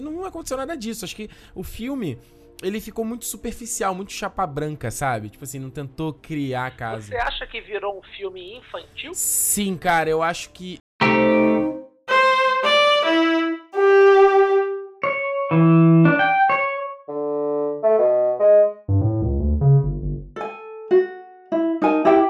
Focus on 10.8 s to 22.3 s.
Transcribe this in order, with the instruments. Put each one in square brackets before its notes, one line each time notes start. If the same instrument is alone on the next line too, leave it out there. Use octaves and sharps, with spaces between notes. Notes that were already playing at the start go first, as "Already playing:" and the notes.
[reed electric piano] C2 A#5 [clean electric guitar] A3 G4 [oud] C4 [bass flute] D#4
[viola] C5
D5
E4
[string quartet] G4
[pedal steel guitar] C#5
E3
D4
G5
C#5
[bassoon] D3
A3
B2
G#3
[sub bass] G2
A2
C#2
D2
C#3
G1
G1
[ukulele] A4 G#5
F#4
E4
D#4 A#4 G#5 A5
E4 G4 E5 G5